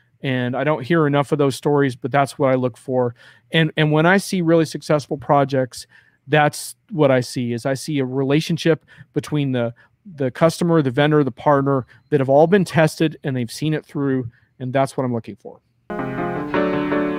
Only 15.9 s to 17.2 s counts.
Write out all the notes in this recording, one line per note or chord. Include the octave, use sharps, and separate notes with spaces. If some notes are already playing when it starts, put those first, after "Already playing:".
Already playing: F3 G#3
C3
F3 G#3
D3
F#3 A3 D4
D3
F#3 A3 D4